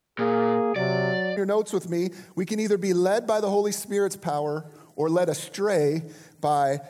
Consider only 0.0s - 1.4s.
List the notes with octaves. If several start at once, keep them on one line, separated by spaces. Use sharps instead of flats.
A#2 A#3 G#4
C3 F#3 D5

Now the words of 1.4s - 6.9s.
your notes with me, we can either be led by the Holy Spirit's power or led astray by